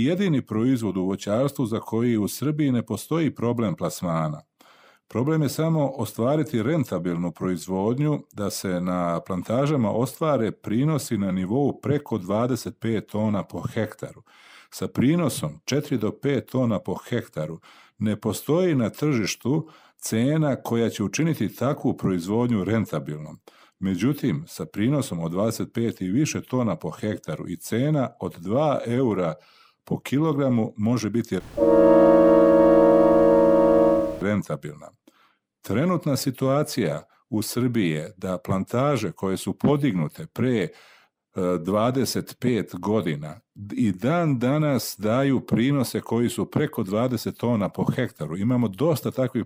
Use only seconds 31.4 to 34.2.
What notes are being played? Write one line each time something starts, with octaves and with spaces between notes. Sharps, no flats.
F3 A#3 D#4 E4 A#4 C#5